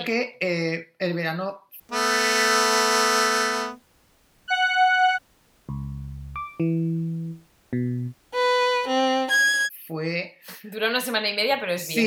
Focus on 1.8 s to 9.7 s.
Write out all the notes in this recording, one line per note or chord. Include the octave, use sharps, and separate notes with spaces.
A3 B3
F#5 F#6
C#2
D6
E3
B2
B4
C4
G#6